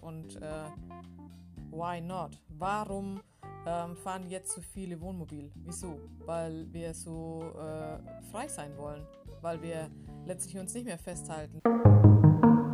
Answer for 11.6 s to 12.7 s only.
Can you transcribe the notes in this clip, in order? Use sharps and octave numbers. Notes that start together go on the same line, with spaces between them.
A#3
G#2
G#2
D#3
A#3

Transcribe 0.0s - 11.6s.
Und äh, why not? Warum ähm, fahren jetzt so viele Wohnmobil. Wieso? Weil wir so äh, frei sein wollen, weil wir letztlich uns nicht mehr festhalten